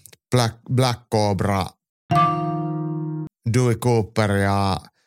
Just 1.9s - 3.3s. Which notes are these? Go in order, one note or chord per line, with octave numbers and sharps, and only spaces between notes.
D#3 F3 F5 D6